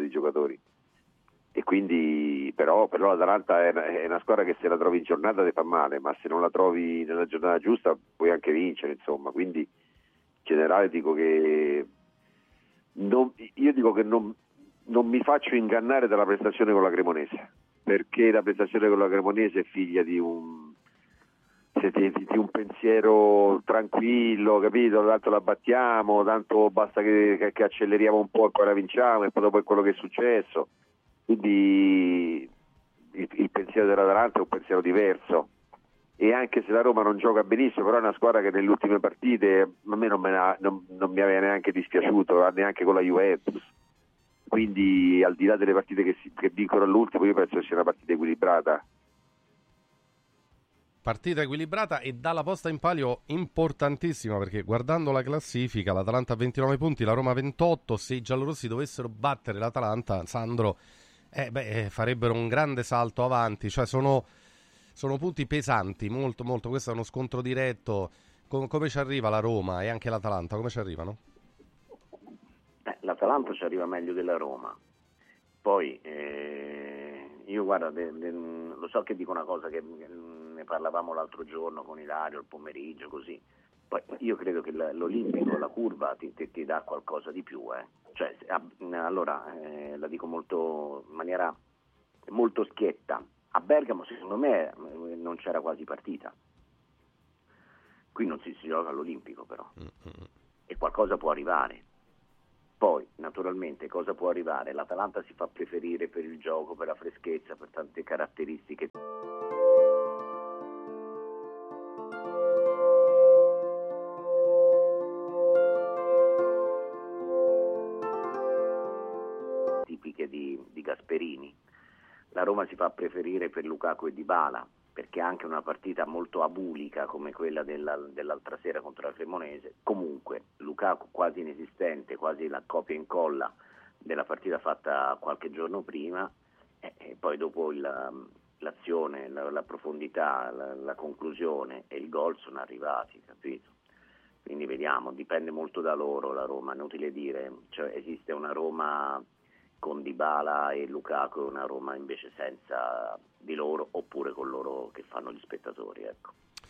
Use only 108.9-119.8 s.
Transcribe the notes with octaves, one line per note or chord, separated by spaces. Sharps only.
A3 D5
F4 D5
A4
D4 C5
A3 D5
A3
D5
F4
D4
A3
A3
F4
D4
A3
F5
F3 D5
F4 D5
C5
D4
F3 C5
F3
F4
D4
F3
F3
F4
D4
F3
A3 F5
D5
F4
C5
C4
C5
A3 F4
A3
F4
C4
A3
A3
F4 A4
G4
F4
C4 G4
A3
G3
F4
C4
G3 G4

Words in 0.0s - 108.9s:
di giocatori e quindi però, però l'Atalanta è una, squadra che se la trovi in giornata ti fa male, ma se non la trovi nella giornata giusta puoi anche vincere, insomma, quindi in generale dico che non, io dico che non, non, mi faccio ingannare dalla prestazione con la Cremonese, perché la prestazione con la Cremonese è figlia di un, di, di un pensiero tranquillo, capito? Tanto la battiamo, tanto basta che, che, che acceleriamo un po' e poi la vinciamo e poi dopo è quello che è successo quindi il, il pensiero dell'Atalanta è un pensiero diverso e anche se la Roma non gioca benissimo, però è una squadra che nelle ultime partite a me non, me ne, non, non mi aveva neanche dispiaciuto, neanche con la Juventus. Quindi al di là delle partite che, si, che vincono all'ultimo, io penso che sia una partita equilibrata. Partita equilibrata e dalla posta in palio importantissima perché guardando la classifica l'Atalanta ha 29 punti, la Roma 28, se i giallorossi dovessero battere l'Atalanta, Sandro eh, beh, eh, farebbero un grande salto avanti, cioè sono, sono punti pesanti, molto, molto, questo è uno scontro diretto. Com- come ci arriva la Roma e anche l'Atalanta, come ci arrivano? Eh, L'Atalanta ci arriva meglio della Roma. Poi eh, io guarda, de, de, lo so che dico una cosa che ne parlavamo l'altro giorno con Ilario, il pomeriggio, così. Poi io credo che l'Olimpico, la curva ti, ti, ti dà qualcosa di più, eh. Cioè, allora, eh, la dico molto, in maniera molto schietta. A Bergamo, secondo me, non c'era quasi partita. Qui non si, si gioca all'Olimpico, però. Mm-hmm. E qualcosa può arrivare. Poi, naturalmente, cosa può arrivare? L'Atalanta si fa preferire per il gioco, per la freschezza, per tante caratteristiche